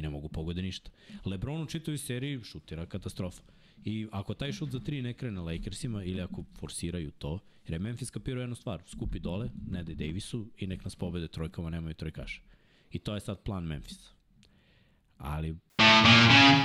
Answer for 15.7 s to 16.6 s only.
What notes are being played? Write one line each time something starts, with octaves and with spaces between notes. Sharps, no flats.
A2
A#2
C#3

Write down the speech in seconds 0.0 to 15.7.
I ne mogu pogode ništa. Lebron u čitoj seriji šutira katastrofa. I ako taj šut za tri ne krene Lakersima ili ako forsiraju to, jer je Memphis kapirao jednu stvar, skupi dole, ne daj Davisu i nek nas pobede trojkama, nemaju trojkaša. I to je sad plan Memphisa. Ali,